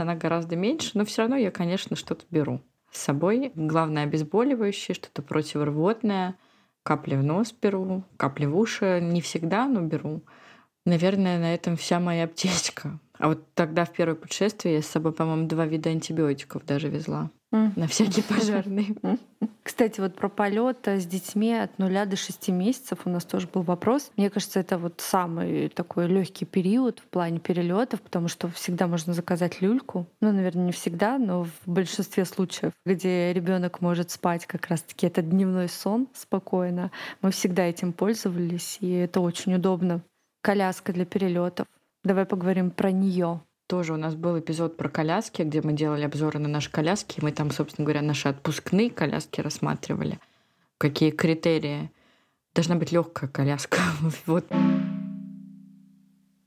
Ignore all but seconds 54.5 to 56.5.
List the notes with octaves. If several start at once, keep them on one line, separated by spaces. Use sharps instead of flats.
E3 G3 C4 E4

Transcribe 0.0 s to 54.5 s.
она гораздо меньше, но все равно я, конечно, что-то беру с собой. Главное обезболивающее, что-то противорвотное, капли в нос беру, капли в уши, не всегда, но беру. Наверное, на этом вся моя аптечка. А вот тогда в первое путешествие я с собой, по-моему, два вида антибиотиков даже везла. На всякие пожарные. Кстати, вот про полет с детьми от нуля до шести месяцев у нас тоже был вопрос. Мне кажется, это вот самый такой легкий период в плане перелетов, потому что всегда можно заказать люльку. Ну, наверное, не всегда, но в большинстве случаев, где ребенок может спать как раз-таки это дневной сон спокойно. Мы всегда этим пользовались, и это очень удобно. Коляска для перелетов. Давай поговорим про нее. Тоже у нас был эпизод про коляски, где мы делали обзоры на наши коляски. Мы там, собственно говоря, наши отпускные коляски рассматривали. Какие критерии должна быть легкая коляска. Вот